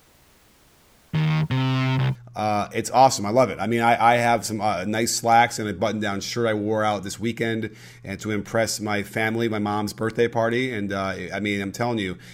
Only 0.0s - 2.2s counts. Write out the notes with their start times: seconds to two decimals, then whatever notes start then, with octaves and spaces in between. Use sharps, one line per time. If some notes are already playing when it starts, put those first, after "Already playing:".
1.14 D#2 D#3
1.51 C3
1.99 C2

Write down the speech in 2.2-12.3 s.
Uh, it's awesome. I love it. I mean, I, I have some uh, nice slacks and a button-down shirt I wore out this weekend, and to impress my family, my mom's birthday party. And uh, I mean, I'm telling you,